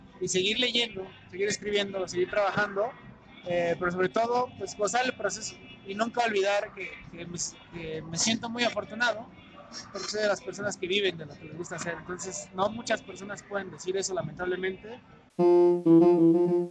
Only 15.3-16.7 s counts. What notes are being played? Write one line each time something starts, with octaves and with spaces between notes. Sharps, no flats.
F3
E3
F3
E3
F3
F3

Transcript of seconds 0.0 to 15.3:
Y seguir leyendo, seguir escribiendo, seguir trabajando, eh, pero sobre todo pues gozar el proceso y nunca olvidar que, que me, que me siento muy afortunado porque soy de las personas que viven de lo que les gusta hacer, entonces no muchas personas pueden decir eso lamentablemente.